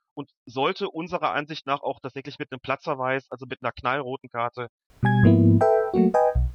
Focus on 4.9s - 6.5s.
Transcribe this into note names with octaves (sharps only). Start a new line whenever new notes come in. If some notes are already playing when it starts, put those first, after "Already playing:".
B2 G3 G#5 G#6
G#2 F3 A#3 B3 E4
A4 B4 E5 G5
F#3 A3 A#3 F#4
B4 D#5 G5 G#5
B1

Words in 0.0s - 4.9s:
und sollte unserer Ansicht nach auch tatsächlich mit einem Platzverweis, also mit einer knallroten Karte,